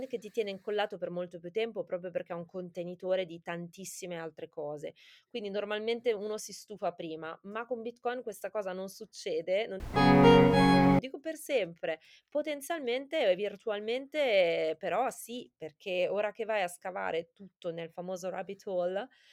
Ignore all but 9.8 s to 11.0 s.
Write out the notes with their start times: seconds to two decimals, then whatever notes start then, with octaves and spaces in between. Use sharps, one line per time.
9.95 C#3 F#3 B3 G#4
10.23 A#4
10.53 C#3 F#3 C#4 G#5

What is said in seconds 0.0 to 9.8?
è che ti tiene incollato per molto più tempo, proprio perché è un contenitore di tantissime altre cose. Quindi normalmente uno si stufa prima, ma con Bitcoin questa cosa non succede, non